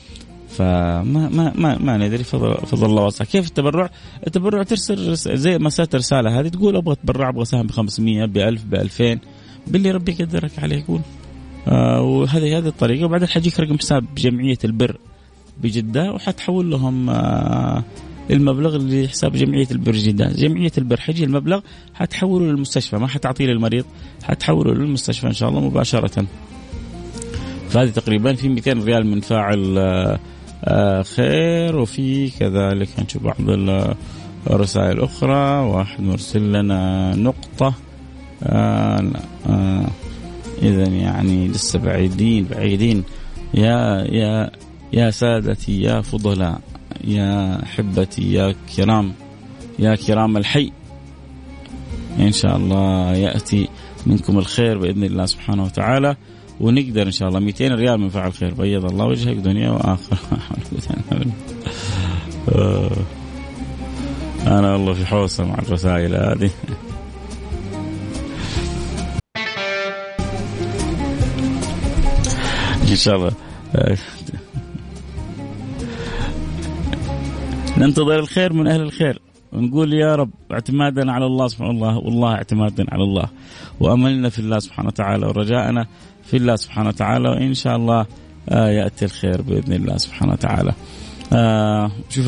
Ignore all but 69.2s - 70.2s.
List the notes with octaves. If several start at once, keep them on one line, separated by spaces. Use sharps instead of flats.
A3
A4
G3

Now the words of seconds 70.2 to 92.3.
إن شاء الله. ننتظر الخير من أهل الخير. ونقول يا رب اعتمادنا على الله سبحانه الله والله اعتمادنا على الله. وأملنا في الله سبحانه وتعالى ورجاءنا في الله سبحانه وتعالى وإن شاء الله آه يأتي الخير بإذن الله سبحانه وتعالى. آه شوف